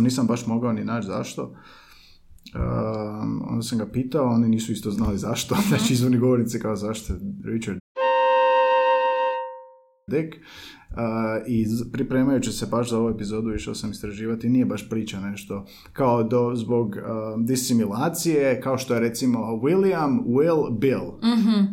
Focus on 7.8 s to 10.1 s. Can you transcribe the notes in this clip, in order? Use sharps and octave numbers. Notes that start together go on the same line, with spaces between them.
C5 A#5